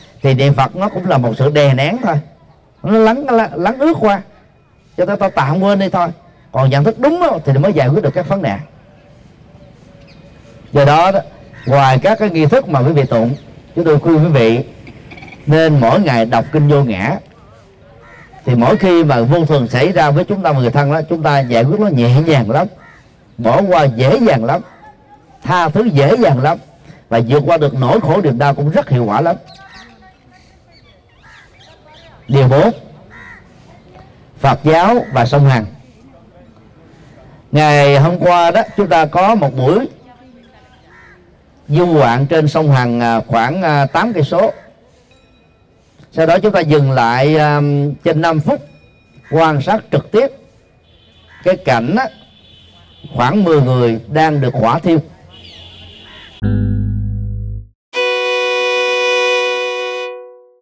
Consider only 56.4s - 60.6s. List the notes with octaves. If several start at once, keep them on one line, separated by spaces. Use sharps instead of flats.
G#1 G#2 G3 B3
F#4 B4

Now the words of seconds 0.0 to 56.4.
thì niệm phật nó cũng là một sự đè nén thôi. Nó lắng lắng ướt qua cho ta, ta tạm quên đi thôi. Còn nhận thức đúng đó, thì mới giải quyết được các vấn nạn. Do đó, đó ngoài các cái nghi thức mà quý vị tụng chúng tôi khuyên quý vị nên mỗi ngày đọc kinh vô ngã. Thì mỗi khi mà vô thường xảy ra với chúng ta và người thân đó chúng ta giải quyết nó nhẹ nhàng lắm bỏ qua dễ dàng lắm tha thứ dễ dàng lắm và vượt qua được nỗi khổ niềm đau cũng rất hiệu quả lắm. Điều bốn Phật giáo và sông Hằng ngày hôm qua đó, chúng ta có một buổi du ngoạn trên sông Hằng à, khoảng à, 8 cây số. Sau đó chúng ta dừng lại à, trên 5 phút quan sát trực tiếp cái cảnh đó khoảng 10 người đang được hỏa thiêu.